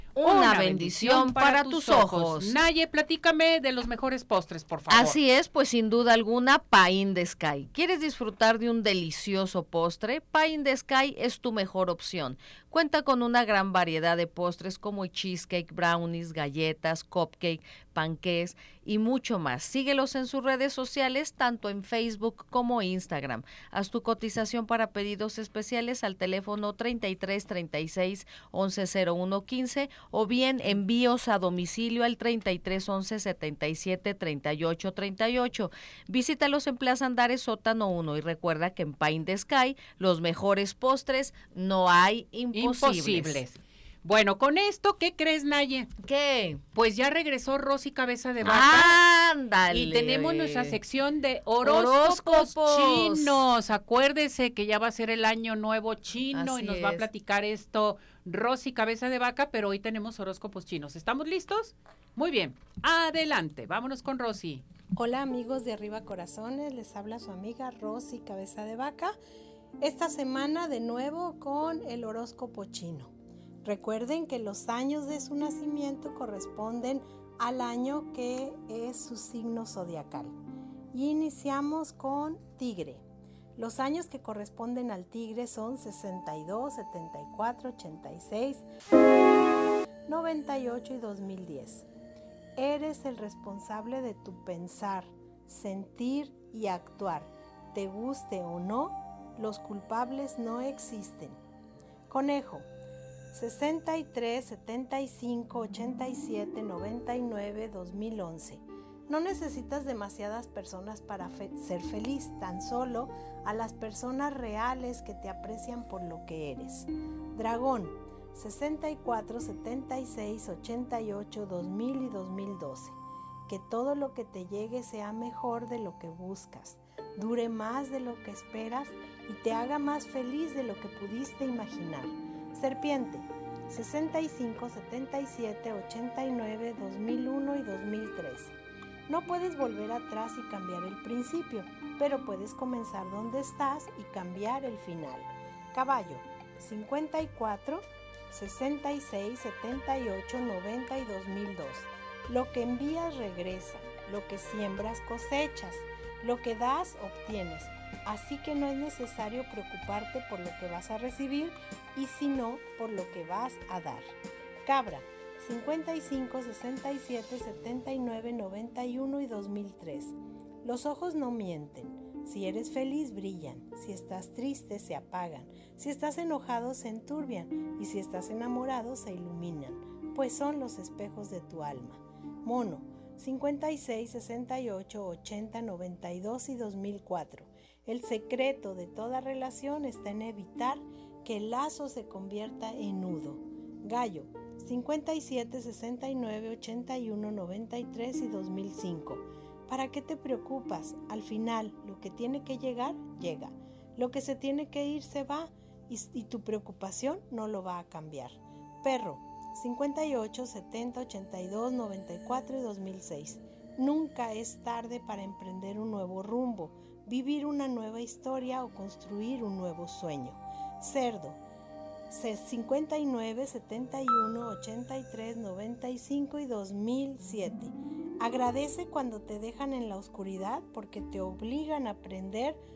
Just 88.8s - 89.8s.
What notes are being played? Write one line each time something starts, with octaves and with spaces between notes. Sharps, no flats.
C4 E4 F#4 G#4 D#5